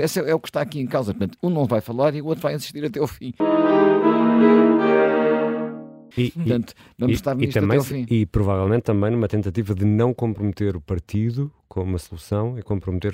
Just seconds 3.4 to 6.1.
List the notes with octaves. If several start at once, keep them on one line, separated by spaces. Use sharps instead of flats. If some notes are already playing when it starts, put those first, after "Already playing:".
Already playing: E3 G#3 D#4
G4
E3 A#3 D#4 E4 G#4
E4 G#4
D#3 A#3 C#4 G4